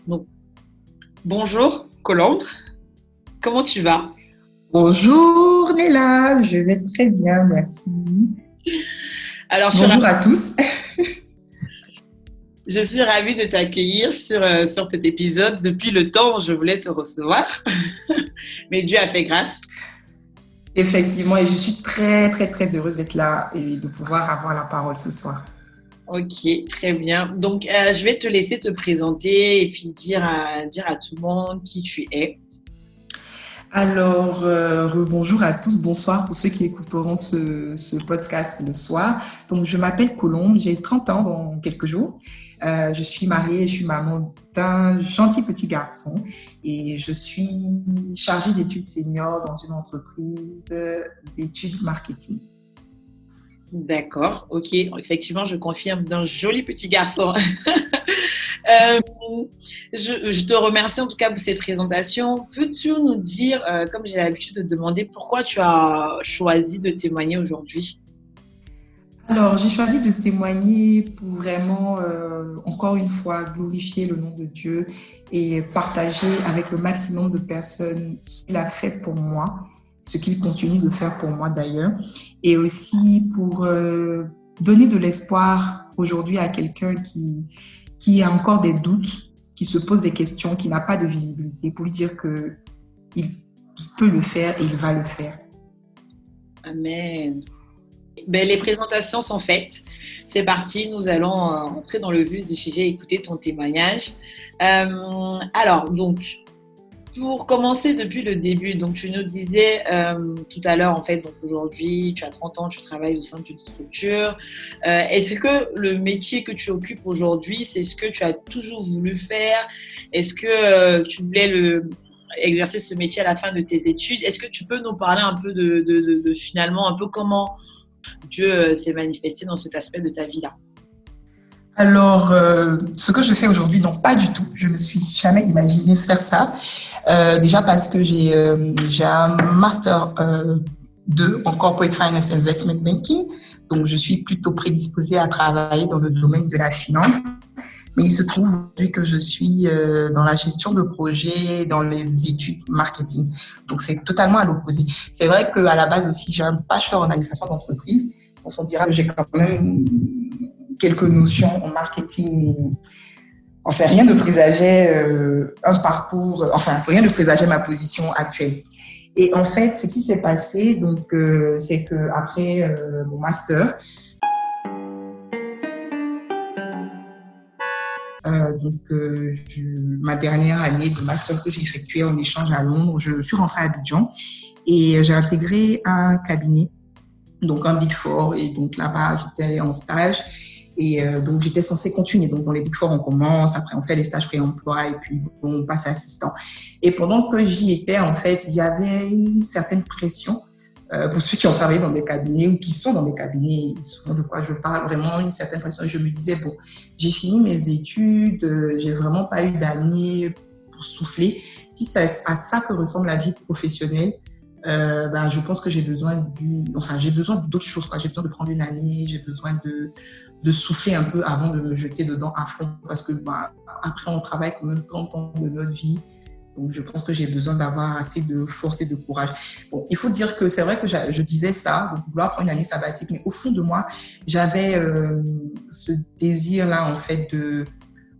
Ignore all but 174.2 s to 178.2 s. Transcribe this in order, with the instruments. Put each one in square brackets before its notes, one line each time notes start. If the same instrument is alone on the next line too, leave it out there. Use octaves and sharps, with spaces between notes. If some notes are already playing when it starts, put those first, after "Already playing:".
[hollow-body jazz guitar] G#5
G2
A#3
D#4
D4
G4
G3
F#2
[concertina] B4 C#5 A5 B5